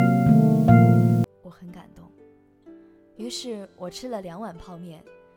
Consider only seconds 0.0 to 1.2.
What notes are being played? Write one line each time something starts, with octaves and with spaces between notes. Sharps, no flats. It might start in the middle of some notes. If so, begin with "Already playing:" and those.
Already playing: C3 F#3 A#3 F5
D#3 A3
A#2 F3 A#3 F5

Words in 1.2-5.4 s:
我很感动，于是我吃了两碗泡面，